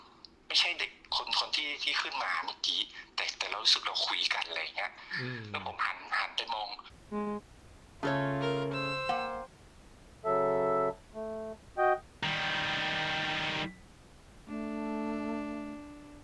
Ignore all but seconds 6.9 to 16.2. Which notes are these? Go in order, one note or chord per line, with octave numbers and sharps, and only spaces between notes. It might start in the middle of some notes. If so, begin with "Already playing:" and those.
G#3
C#3 A3 F4 A4 C#5
A#4
C5 E6
A#3 F#5 G5
C#3 F#3 A4 E5
A3
F#4 D#5 G5
D#3 G3
A3 D4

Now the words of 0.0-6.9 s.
ไม่ใช่เด็กคนคนที่ที่ขึ้นมาเมื่อกี้แต่แต่เรารู้สึกเราคุยกันอะไรอย่างเงี้ยอืมแล้วผมหันหันไปมอง